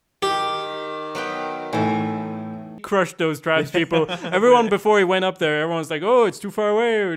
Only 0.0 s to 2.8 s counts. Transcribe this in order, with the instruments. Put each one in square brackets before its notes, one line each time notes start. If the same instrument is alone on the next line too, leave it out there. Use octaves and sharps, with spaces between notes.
[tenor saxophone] D#3 [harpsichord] G4
[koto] F#3 B3 G5
[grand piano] A2 D#4 G#5 [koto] E3 A3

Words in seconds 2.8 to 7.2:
crushed those tribespeople. everyone before he went up there, everyone was like, "Oh, it's too far away.